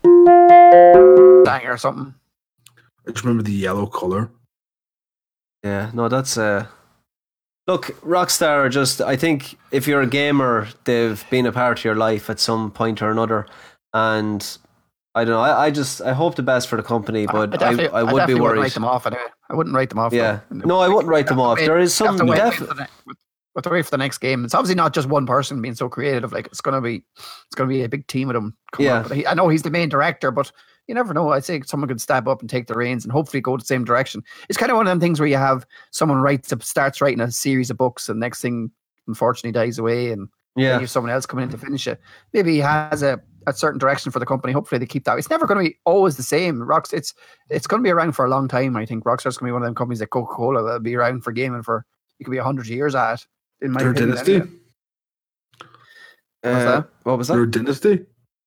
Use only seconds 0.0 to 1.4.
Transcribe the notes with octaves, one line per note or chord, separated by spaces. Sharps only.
F4
F5
F5
C5
F#4
F#4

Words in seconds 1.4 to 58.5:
Mustang or something. I just remember the yellow color. Yeah, no, that's uh Look, Rockstar are just I think if you're a gamer, they've been a part of your life at some point or another. And I don't know, I, I just I hope the best for the company, but I, definitely- I, would be worried. write them off anyway. I wouldn't write them off. Yeah. though. No, I wouldn't write them off. There is some def- wait for the, ne- have to wait for the next game. It's obviously not just one person being so creative. Like it's gonna be, it's gonna be a big team of them. coming Yeah. But he, I know he's the main director, but you never know. I think someone could step up and take the reins and hopefully go the same direction. It's kind of one of them things where you have someone writes starts writing a series of books, and next thing, unfortunately, dies away, and Yeah. you have someone else coming in to finish it. Maybe he has a, a certain direction for the company. Hopefully they keep that. It's never going to be always the same. Rocks, it's it's going to be around for a long time. I think Rockstar's going to be one of them companies that Coca Cola that'll be around for gaming for it could be a hundred years at. It, In my Their opinion, dynasty. anyway. What's Uh, that? what was that? Their dynasty.